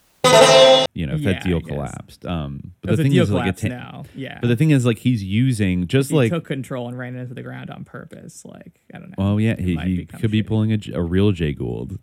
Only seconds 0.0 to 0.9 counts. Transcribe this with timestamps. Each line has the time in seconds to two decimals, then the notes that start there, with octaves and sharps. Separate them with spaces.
0.24 B3
0.33 A3
0.41 C4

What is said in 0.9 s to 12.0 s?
You know, if Yeah, that deal collapsed. Um, but the thing is, like, it now, yeah. But the thing is, like, he's using just He like. took control and ran into the ground on purpose. Like, I don't know. well, yeah, he, he could be pulling a real Jay Gould.